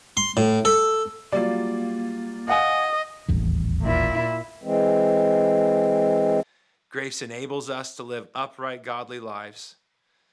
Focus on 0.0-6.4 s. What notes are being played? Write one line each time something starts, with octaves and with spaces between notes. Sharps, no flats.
C6
A2
A4
F#3 G3 A#3 F4 D5
D#5 F5 F#5 G#5
D#1 A1 E2
A#2 E4
E3 G#3 C4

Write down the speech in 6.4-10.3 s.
grace enables us to live upright, godly lives.